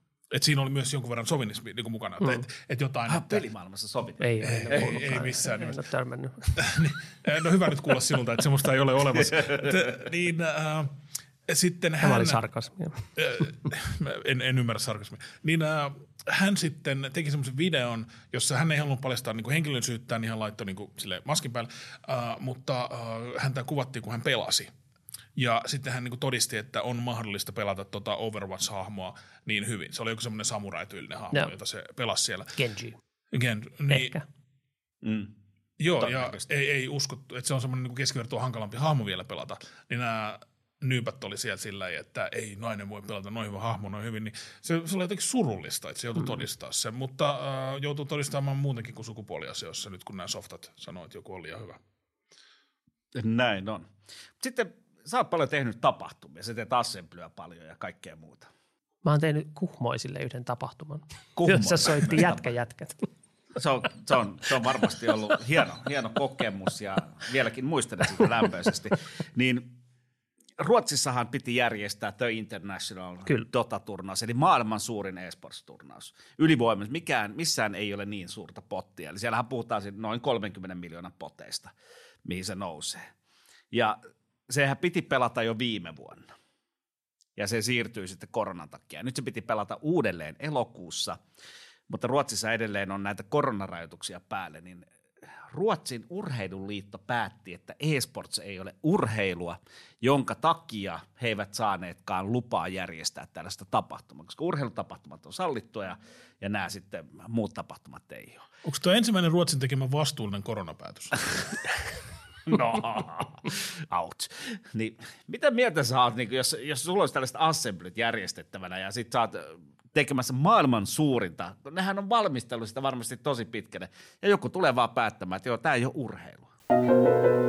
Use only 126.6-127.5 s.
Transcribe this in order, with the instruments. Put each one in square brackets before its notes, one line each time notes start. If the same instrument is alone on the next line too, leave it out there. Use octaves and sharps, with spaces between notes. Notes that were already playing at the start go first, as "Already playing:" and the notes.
[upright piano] B2 D#5 F5
B2 A#4 C5
B2 A4 B4
B2 A4 B4